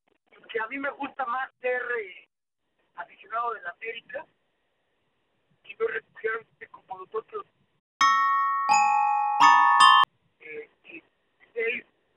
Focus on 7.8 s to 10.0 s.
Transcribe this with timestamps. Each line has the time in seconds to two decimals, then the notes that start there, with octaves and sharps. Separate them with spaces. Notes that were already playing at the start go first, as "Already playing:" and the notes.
8.01 C#6 E6 A#6 C#7
8.69 G#5 A5 D#7
9.40 A#5 B5 C#6 D#6 A6 C#7
9.80 C6 C#6 D#6 A6 F7 G7